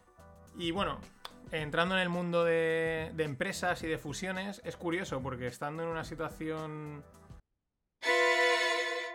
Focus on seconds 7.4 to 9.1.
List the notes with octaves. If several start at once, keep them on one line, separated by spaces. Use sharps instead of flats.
F4 B4 E5 A6 B6 C#7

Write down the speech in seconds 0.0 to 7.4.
Y bueno, entrando en el mundo de, empresas y de fusiones, es curioso porque estando en una situación,